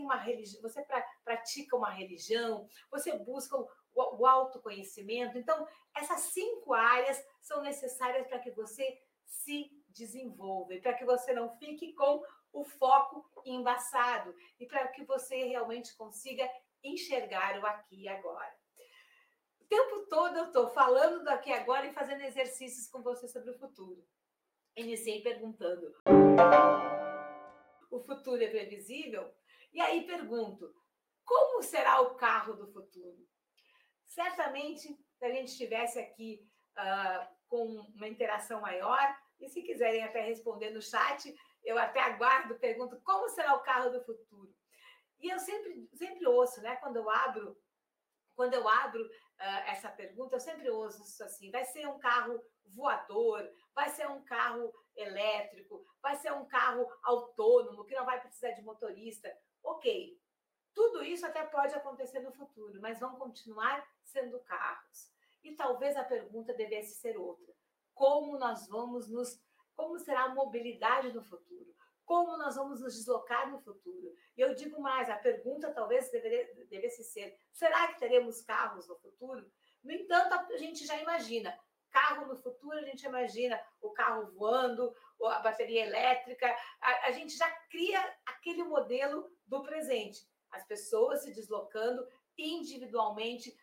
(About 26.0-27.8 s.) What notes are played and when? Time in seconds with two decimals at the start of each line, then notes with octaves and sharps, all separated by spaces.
26.06 D3 G3 G4 C#5
26.38 C5 F5 A5 D6
26.51 D5 F#5 C6 D6